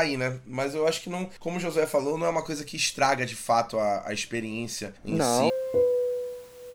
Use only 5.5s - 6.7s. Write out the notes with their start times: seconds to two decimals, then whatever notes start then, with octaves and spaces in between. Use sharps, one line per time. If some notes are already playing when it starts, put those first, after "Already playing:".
Already playing: C5
5.74 B4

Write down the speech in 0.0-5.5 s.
aí, né? Mas eu acho que não, como o Josué falou, não é uma coisa que estraga de fato a, a experiência em Não,